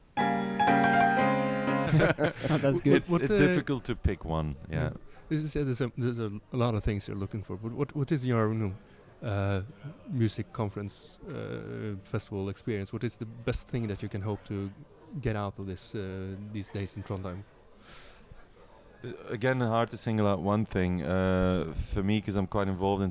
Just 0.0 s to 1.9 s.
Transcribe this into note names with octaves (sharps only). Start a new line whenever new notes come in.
C#3 G3 A#3 G#5
G#5
C#3 G3 A#3 G5
G5
F5
G5
C#3 G#3 C4
C#3 G#3 C4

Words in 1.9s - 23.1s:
Oh, that's good. It- What, it's uh, difficult to pick one. Yeah, This is, uh, there's, a, there's a, a lot of things you're looking for, but what, what is your you know, uh, music conference uh, festival experience? What is the best thing that you can hope to get out of this uh, these days in Trondheim? Again, hard to single out one thing uh, for me because I'm quite involved in